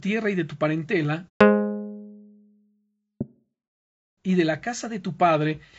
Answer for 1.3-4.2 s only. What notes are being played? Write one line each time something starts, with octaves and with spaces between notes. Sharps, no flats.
G#3 C5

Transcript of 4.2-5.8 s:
y de la casa de tu padre